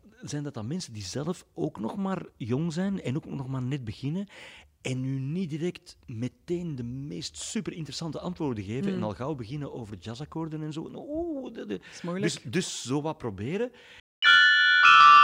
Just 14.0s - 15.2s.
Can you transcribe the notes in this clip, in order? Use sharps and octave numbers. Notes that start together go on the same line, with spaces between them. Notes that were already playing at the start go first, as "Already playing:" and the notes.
F6 F#6 A6 D7 F#7
D6 E6 F6 D#7 E7
D6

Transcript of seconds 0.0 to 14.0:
zijn dat dan mensen die zelf ook nog maar jong zijn en ook nog maar net beginnen. En nu niet direct meteen de meest super interessante antwoorden geven. En al gauw beginnen over jazzakkoorden en zo. Oeh, de, de- is moeilijk. Dus, dus zo wat proberen.